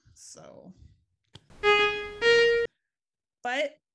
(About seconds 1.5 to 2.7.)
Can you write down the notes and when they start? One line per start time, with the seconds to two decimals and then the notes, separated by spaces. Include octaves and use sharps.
1.64 G#4
2.22 A#4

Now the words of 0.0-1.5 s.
So